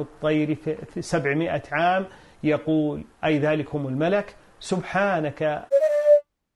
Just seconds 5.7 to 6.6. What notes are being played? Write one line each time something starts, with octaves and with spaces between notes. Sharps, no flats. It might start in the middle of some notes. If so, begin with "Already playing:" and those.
C#5
D#5
D5